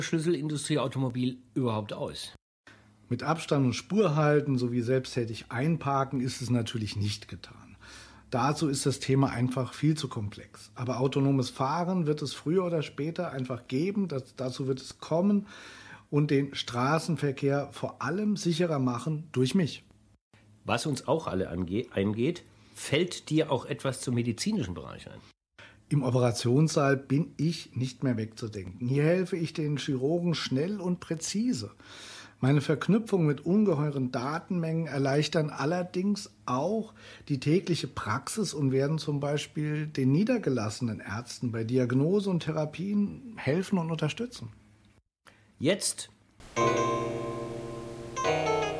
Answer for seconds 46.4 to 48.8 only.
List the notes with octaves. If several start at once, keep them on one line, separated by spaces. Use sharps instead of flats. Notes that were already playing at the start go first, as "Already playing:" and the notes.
C2 A#2 C5
B4
C5
C5
F#2 D#3 B4
A4
G#4